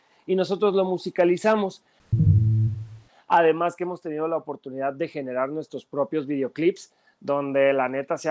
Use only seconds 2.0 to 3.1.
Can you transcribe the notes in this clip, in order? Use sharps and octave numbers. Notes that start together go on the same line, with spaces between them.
A2
D#3
G2
A2